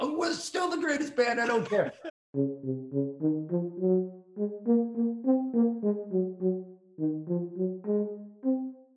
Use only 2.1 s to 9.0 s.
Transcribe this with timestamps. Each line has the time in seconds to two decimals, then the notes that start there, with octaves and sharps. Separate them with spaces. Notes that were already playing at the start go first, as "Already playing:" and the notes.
2.35 C#3
2.63 C3
2.93 C#3
3.21 D#3
3.50 F3
3.79 F#3
4.37 G#3
4.67 A#3
4.95 A#3
5.25 C4
5.53 A#3
5.83 G#3
6.12 F#3
6.41 F#3
6.98 D#3
7.28 F3
7.57 F#3
7.86 G#3
8.44 C4